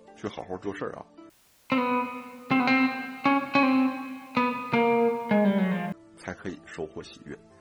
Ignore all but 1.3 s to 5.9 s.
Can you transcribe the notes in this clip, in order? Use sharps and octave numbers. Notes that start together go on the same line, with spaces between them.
C4
B3
C4
B3
C4
C#4
C#4
C4
B3
A#3
G#3
G3
F#3
F3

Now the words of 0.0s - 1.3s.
去好好做事儿啊，